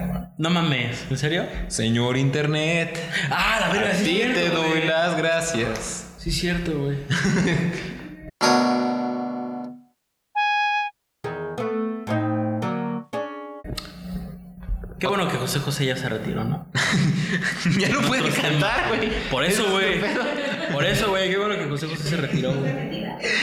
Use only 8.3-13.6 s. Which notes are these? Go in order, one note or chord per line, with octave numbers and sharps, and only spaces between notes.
D2 B2 D4 A#4 C#5 D#6
G#5
E2 D#3 G#4
A3 B3
A2 C4 D#4
D3 F#3 A#3
C#4 D4 G#4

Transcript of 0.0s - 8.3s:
No mames, ¿en serio? Señor Internet. Ah, la verga, A sí. ti cierto, te doy las gracias. Sí, cierto, güey.